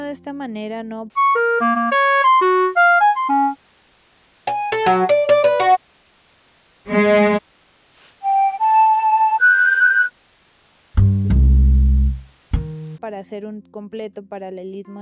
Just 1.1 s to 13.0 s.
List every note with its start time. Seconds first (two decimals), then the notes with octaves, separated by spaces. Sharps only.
1.17 C#6
1.36 A#4
1.61 A#3
1.76 A#3
1.92 C#5
2.24 C6
2.41 F#4
2.76 F5
3.01 G#5
3.16 C6
3.29 C#4
4.47 G#5
4.72 A4
4.86 F#3
5.09 D5
5.29 D5
5.44 B4
5.60 F#4
6.91 G#3
8.22 G5
8.59 A5
9.40 F#6 G6
10.97 G2
11.30 C2 G#3
12.53 D#3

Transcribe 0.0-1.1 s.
de esta manera no